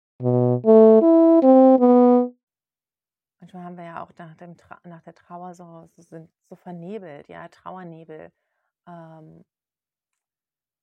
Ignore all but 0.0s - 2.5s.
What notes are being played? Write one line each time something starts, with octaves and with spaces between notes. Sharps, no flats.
B2
A3
E4
C4
B3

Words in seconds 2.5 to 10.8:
Manchmal haben wir ja auch nach, dem nach der Trauer so, so, sind so vernebelt, ja, Trauernebel. Ähm,